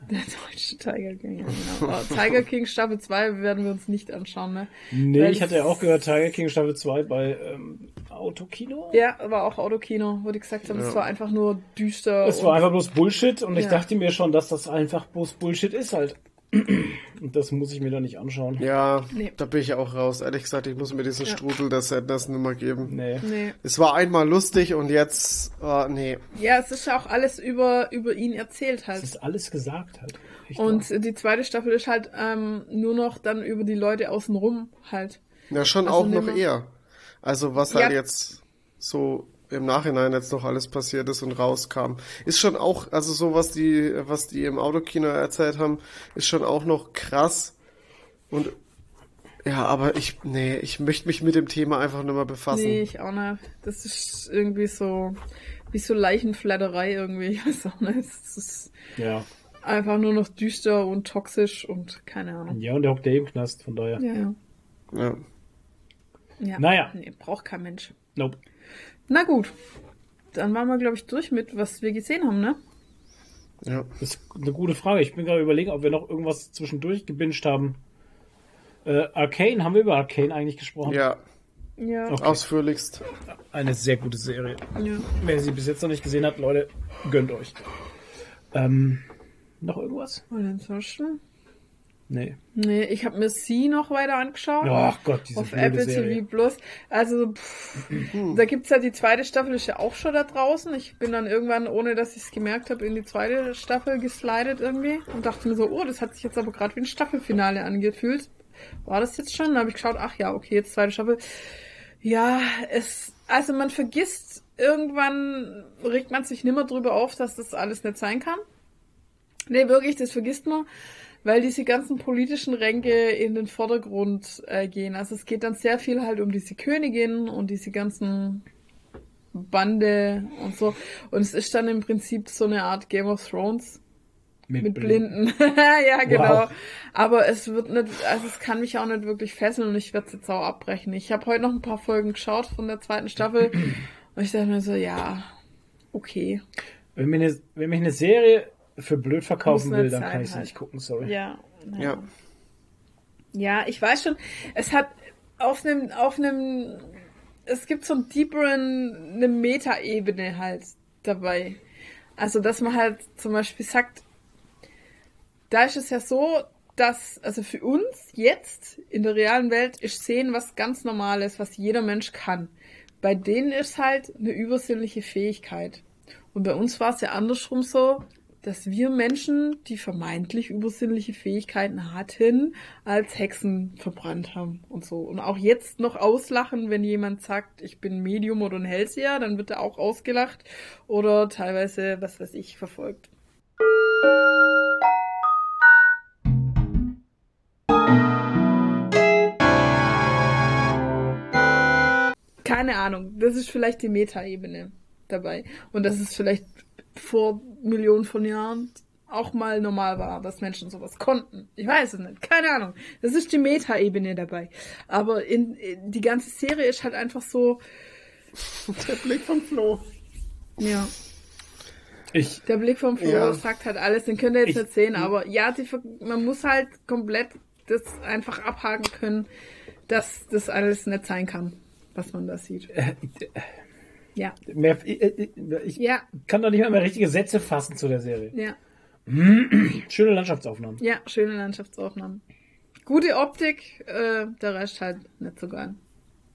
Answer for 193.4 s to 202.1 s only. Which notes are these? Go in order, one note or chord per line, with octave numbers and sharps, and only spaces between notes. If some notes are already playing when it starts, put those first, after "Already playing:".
A4 F6
D#4 C#5
F#5 A#5
D#6
A#5 F#6
C2
G#2
B3
A3 D4 A#4 G#5 D#6
B2 A#6
F#3 E4
G#4 E5
D2 A2 C3 G3 D4 E4 G#5 C#6
D2 C4 B4 C7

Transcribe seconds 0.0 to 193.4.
Der deutsche Tiger King, ja, genau. Aber Tiger King Staffel 2 werden wir uns nicht anschauen, ne? Nee, Weil ich hatte ja auch gehört, Tiger King Staffel 2 bei ähm, Autokino. Ja, war auch Autokino, wo die gesagt haben, es war einfach nur düster. Es war einfach bloß Bullshit und ich Ja. dachte mir schon, dass das einfach bloß Bullshit ist halt. Und das muss ich mir da nicht anschauen. Ja, Nee. da bin ich auch raus. Ehrlich gesagt, ich muss mir diesen Ja. Strudel der Sadness nimmer geben. Nee. Nee. Es war einmal lustig und jetzt, oh, nee. Ja, es ist ja auch alles über, über ihn erzählt Es halt. ist alles gesagt halt. Echt Und wahr. die zweite Staffel ist halt ähm, nur noch dann über die Leute außenrum halt. Ja, schon Also auch noch eher. Also was halt Ja. jetzt so im Nachhinein jetzt noch alles passiert ist und rauskam. Ist schon auch, also so was die, was die im Autokino erzählt haben, ist schon auch noch krass. Und ja, aber ich, nee, ich möchte mich mit dem Thema einfach nur mal befassen. Nee, ich auch nicht. Das ist irgendwie so, wie so Leichenflatterei irgendwie. Ich weiß auch nicht. Es ist Ja. einfach nur noch düster und toxisch und keine Ahnung. Ja, und der hockt ja im Knast, von daher. Ja, ja. Ja. ja. Naja. Nee, braucht kein Mensch. Nope. Na gut. Dann waren wir, glaube ich, durch mit, was wir gesehen haben, ne? Ja. Das ist eine gute Frage. Ich bin gerade überlegen, ob wir noch irgendwas zwischendurch gebinged haben. Äh, Arcane, haben wir über Arcane eigentlich gesprochen? Ja, Ja. Okay. ausführlichst. Eine sehr gute Serie. ja. Wer sie bis jetzt noch nicht gesehen hat, Leute, gönnt euch. Ähm, noch irgendwas? Und ansonsten? Nee. Nee, ich habe mir sie noch weiter angeschaut. Ach Gott, diese auf Apple Serie. TV Plus. Also, pff, da gibt's ja die zweite Staffel, ist ja auch schon da draußen. Ich bin dann irgendwann, ohne dass ich es gemerkt habe, in die zweite Staffel geslidet irgendwie und dachte mir so, oh, das hat sich jetzt aber gerade wie ein Staffelfinale angefühlt. War das jetzt schon? Dann habe ich geschaut, ach ja, okay, jetzt zweite Staffel. Ja, es, also man vergisst, irgendwann regt man sich nimmer drüber auf, dass das alles nicht sein kann. Nee, wirklich, das vergisst man, weil diese ganzen politischen Ränke in den Vordergrund äh, gehen. Also es geht dann sehr viel halt um diese Königin und diese ganzen Bande und so. Und es ist dann im Prinzip so eine Art Game of Thrones mit Blinden. ja, genau. Wow. Aber es wird nicht, also es kann mich auch nicht wirklich fesseln und ich werde es jetzt auch abbrechen. Ich habe heute noch ein paar Folgen geschaut von der zweiten Staffel und ich dachte mir so, ja, okay. Wenn, mir eine, wenn mich eine Serie für blöd verkaufen will, dann kann ich halt. nicht gucken, sorry. Ja. naja. Ja. Ja, ich weiß schon, es hat auf einem, auf einem, es gibt so einen deeperen, eine Metaebene halt dabei. Also, dass man halt zum Beispiel sagt, da ist es ja so, dass, also für uns jetzt in der realen Welt ist sehen was ganz Normales, was jeder Mensch kann. Bei denen ist halt eine übersinnliche Fähigkeit. Und bei uns war es ja andersrum so, dass wir Menschen, die vermeintlich übersinnliche Fähigkeiten hatten, als Hexen verbrannt haben und so. Und auch jetzt noch auslachen, wenn jemand sagt, ich bin Medium oder ein Hellseher, dann wird er auch ausgelacht oder teilweise, was weiß ich, verfolgt.